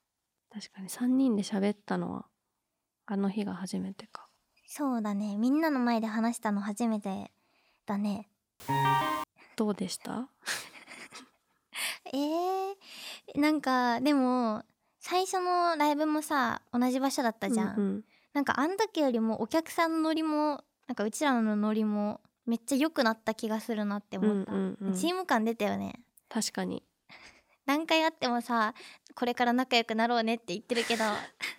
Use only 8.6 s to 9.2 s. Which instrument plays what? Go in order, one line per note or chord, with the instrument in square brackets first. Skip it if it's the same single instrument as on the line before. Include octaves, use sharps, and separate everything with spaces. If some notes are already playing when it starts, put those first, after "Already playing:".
[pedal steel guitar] C#3 [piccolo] A#5
[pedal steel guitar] G4
[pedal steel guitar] D#4 [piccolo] C6